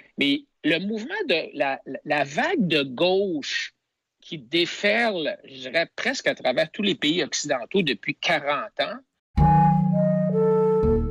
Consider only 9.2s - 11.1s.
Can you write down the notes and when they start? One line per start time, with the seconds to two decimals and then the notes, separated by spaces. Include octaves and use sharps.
9.37 D#3 F#3 G#5
9.93 D#5
10.32 A4
10.83 D#1